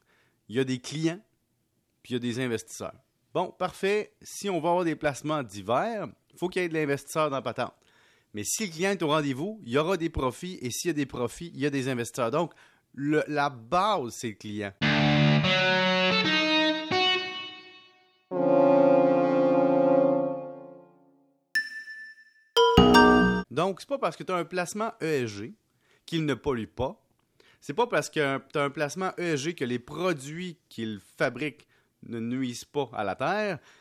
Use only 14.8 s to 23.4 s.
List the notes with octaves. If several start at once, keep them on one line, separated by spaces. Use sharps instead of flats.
D2
F#3
A4
D#4
F#4
D3 F3 C4 C#4
A6
A#4 B5
B1 G#4
A#5 D6 G6